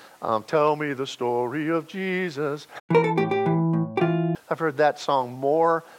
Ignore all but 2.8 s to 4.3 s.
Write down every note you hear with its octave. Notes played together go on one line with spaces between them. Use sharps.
E3 A#4
A4
A2 G4
G4
E3
A2
G4
E3 F4